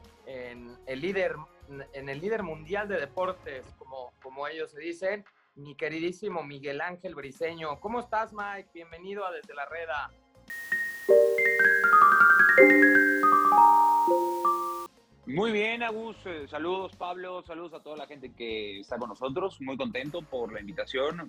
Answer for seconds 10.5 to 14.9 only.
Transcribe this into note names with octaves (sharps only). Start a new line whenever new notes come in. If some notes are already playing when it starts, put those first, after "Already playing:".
Already playing: A#6
A#6
G4 A#4 D5
C7
A#6
G6
G#6
F6
D#6
D6
G6
F6
G6
G#6
A#6
D4 G4 C5 C7
A#6
G#6
G6
D#6
D6
D6
G#5
A#5
F4 C5
D6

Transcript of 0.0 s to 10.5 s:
en el líder, en el líder mundial de deportes, como, como ellos se dicen, mi queridísimo Miguel Ángel Briseño. ¿Cómo estás, Mike? Bienvenido a Desde la Reda.